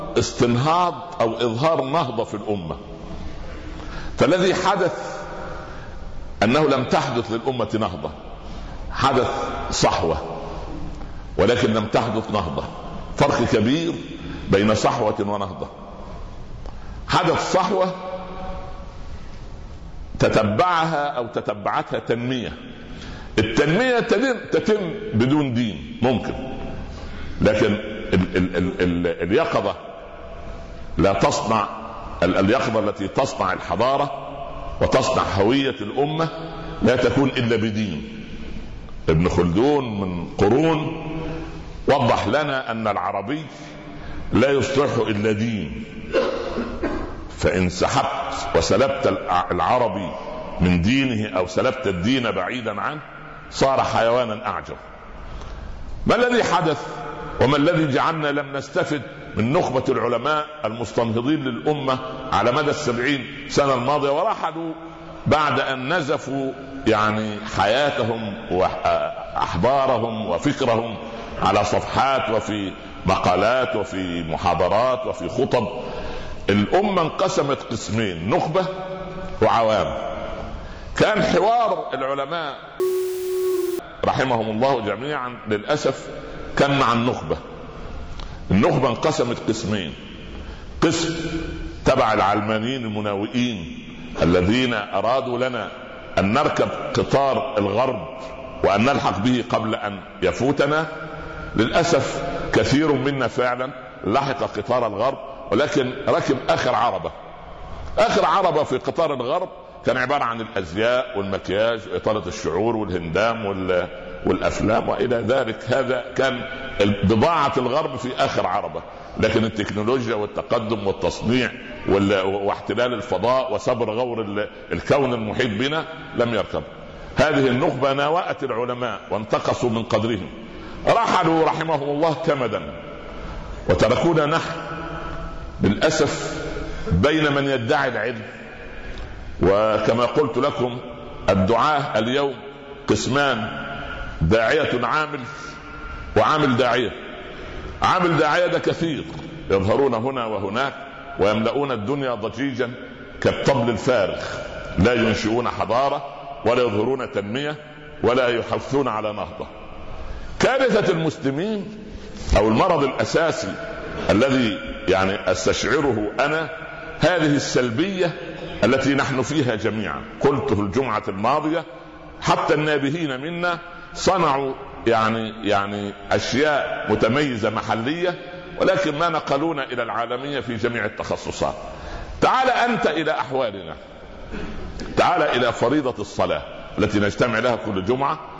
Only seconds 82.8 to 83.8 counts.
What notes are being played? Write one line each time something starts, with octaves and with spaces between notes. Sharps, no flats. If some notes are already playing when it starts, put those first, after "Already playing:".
Already playing: F#4
F#4
F4